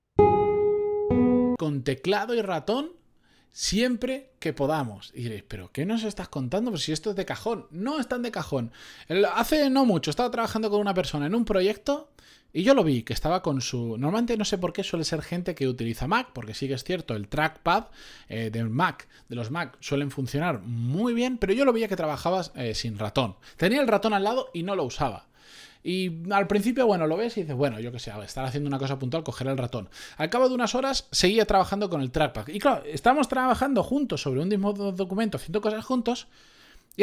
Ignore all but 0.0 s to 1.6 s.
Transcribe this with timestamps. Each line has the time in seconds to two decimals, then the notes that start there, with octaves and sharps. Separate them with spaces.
0.19 G#4
1.11 B3